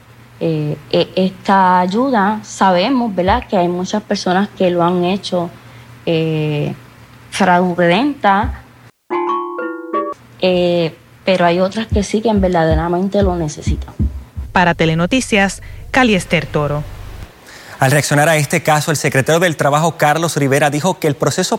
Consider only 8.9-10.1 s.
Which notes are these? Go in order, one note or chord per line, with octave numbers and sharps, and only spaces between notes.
D#4 F4 F#5 G#5 A5 C6
B5 C#6
E4 B4
E4 G4 G#4 D5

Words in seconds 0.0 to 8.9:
eh, e, esta ayuda. Sabemos, ¿verdad?, que hay muchas personas que lo han hecho eh, fraudulenta,